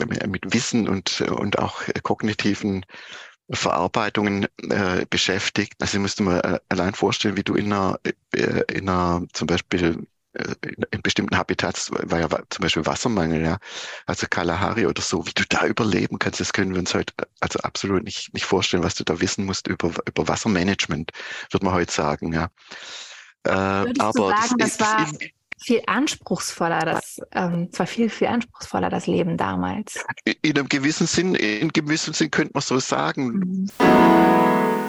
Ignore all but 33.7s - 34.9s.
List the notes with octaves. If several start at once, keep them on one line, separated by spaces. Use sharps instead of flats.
E3 F#3 G#3 A3 B3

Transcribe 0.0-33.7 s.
mit Wissen und, und auch kognitiven Verarbeitungen äh, beschäftigt. Also ich müsste mir äh, allein vorstellen, wie du in einer, äh, in einer zum Beispiel äh, in bestimmten Habitats war ja zum Beispiel Wassermangel, ja. Also Kalahari oder so, wie du da überleben kannst, das können wir uns heute also absolut nicht, nicht vorstellen, was du da wissen musst über, über Wassermanagement, würde man heute sagen, ja. Äh, aber sagen, das, das war viel anspruchsvoller, das ähm, war viel, viel anspruchsvoller, das Leben damals. In einem gewissen Sinn, in gewissem Sinn könnte man so sagen, mhm.